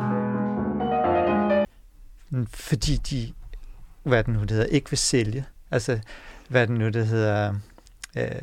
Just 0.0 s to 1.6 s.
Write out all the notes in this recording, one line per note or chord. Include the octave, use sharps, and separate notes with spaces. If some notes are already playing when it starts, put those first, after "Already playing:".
Already playing: B2 G#3
B3
G#3
D2
A#3 F#5
D#5
F2 F5
D#5
G#3 D#5
D5